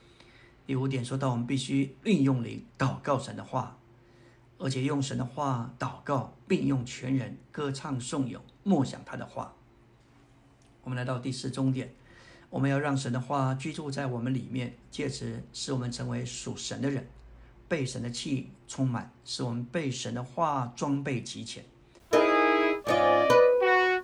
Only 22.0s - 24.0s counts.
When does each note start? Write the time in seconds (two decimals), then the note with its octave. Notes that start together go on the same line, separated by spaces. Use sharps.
22.13 D#4 E4 G#4 A#4
22.87 G#2 C#4 F4 D5 D#5
23.30 B4
23.62 F#4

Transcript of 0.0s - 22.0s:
第五点说到，我们必须运用灵祷告神的话，而且用神的话祷告，并用全人歌唱颂咏默想他的话。我们来到第四终点，我们要让神的话居住在我们里面，借此使我们成为属神的人。被神的气充满，使我们被神的话装备齐全。